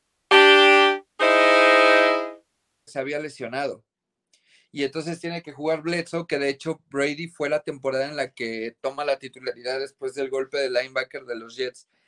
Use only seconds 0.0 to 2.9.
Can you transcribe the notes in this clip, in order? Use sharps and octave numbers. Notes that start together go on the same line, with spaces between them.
D4 G4
D#4 E4 G#4 C5 D#5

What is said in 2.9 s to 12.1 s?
se había lesionado y entonces tiene que jugar Bledsoe, que de hecho Brady fue la temporada en la que toma la titularidad después del golpe de linebacker de los Jets